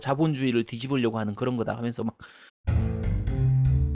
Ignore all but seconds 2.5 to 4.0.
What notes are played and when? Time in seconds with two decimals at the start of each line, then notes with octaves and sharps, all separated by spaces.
2.67 E2 A2
3.03 G1
3.27 C3
3.65 D2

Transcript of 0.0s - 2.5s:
자본주의를 뒤집으려고 하는 그런 거다 하면서 막